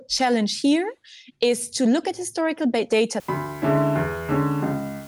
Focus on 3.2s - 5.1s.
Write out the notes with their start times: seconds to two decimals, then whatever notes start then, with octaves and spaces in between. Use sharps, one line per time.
3.28 D2 B5
3.62 D3 G#3 C#4 E4
3.95 E2
4.29 D3 G#3 C#4
4.63 C#2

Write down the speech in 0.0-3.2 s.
challenge here is to look at historical data